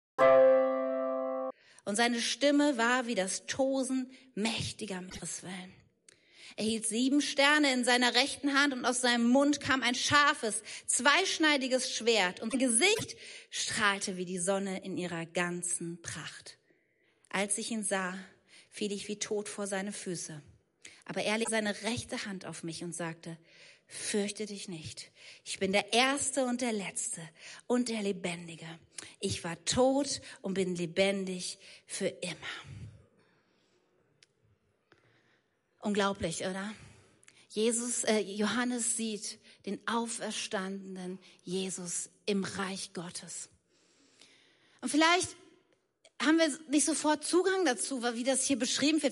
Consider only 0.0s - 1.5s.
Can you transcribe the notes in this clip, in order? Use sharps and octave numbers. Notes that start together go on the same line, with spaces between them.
C4 C#5 D5 E5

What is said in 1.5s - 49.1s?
und seine Stimme war wie das Tosen mächtiger Meereswellen. Er hielt sieben Sterne in seiner rechten Hand und aus seinem Mund kam ein scharfes, zweischneidiges Schwert und sein Gesicht strahlte wie die Sonne in ihrer ganzen Pracht. Als ich ihn sah, fiel ich wie tot vor seine Füße. Aber er legte seine rechte Hand auf mich und sagte, fürchte dich nicht. Ich bin der Erste und der Letzte und der Lebendige. Ich war tot und bin lebendig für immer. Unglaublich, oder? Jesus, äh, Johannes sieht den auferstandenen Jesus im Reich Gottes. Und vielleicht haben wir nicht sofort Zugang dazu, wie das hier beschrieben wird.